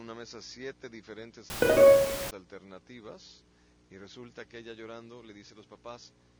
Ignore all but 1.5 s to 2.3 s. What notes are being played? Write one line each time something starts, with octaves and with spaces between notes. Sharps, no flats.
B4
D#5
C#5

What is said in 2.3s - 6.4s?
alternativas y resulta que ella llorando le dice a los papás,